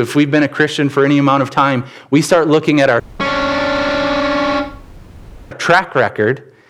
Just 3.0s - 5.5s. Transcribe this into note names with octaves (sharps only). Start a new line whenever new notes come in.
C#4 D4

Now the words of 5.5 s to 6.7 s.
track record